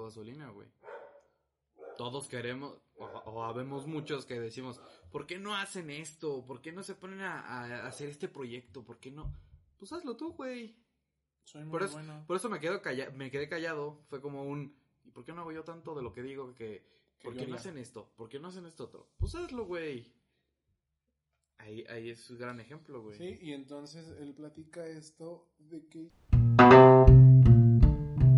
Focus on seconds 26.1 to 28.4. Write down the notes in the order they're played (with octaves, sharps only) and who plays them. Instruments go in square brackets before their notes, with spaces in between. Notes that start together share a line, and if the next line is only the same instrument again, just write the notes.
[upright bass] A#2
B2
C3
C3
A#2
D3
C3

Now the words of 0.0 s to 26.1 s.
gasolina, güey. Todos queremos, o, o habemos muchos que decimos, ¿por qué no hacen esto? ¿Por qué no se ponen a, a hacer este proyecto? ¿Por qué no? Pues hazlo tú, güey. Soy muy Por eso, bueno. por eso me, quedo calla- me quedé callado. Fue como un, ¿y por qué no hago yo tanto de lo que digo? Que ¿Por qué no hacen esto? ¿Por qué no hacen esto otro? Pues hazlo, güey. Ahí, ahí es un gran ejemplo, güey. Sí, y entonces él platica esto de que...